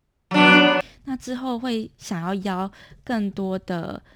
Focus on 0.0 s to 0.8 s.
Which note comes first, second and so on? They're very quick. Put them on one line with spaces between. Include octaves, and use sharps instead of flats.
F#3 D4 B3